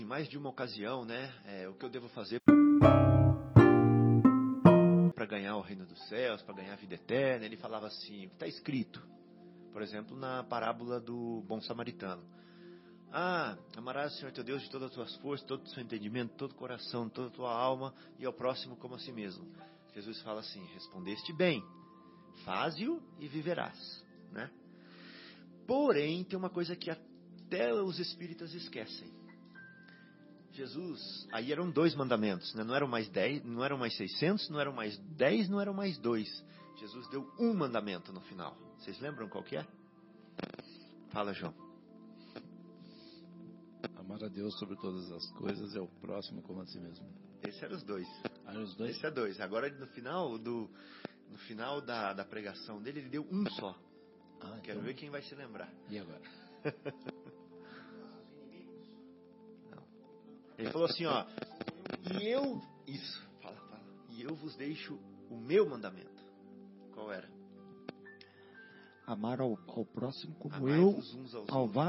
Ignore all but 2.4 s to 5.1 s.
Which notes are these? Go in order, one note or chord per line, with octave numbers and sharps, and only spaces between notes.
D4
C2 G2 C#4 D#4 D5 E5
A#2 D4 F4 G4
C4
F3 A#4 D#5 B5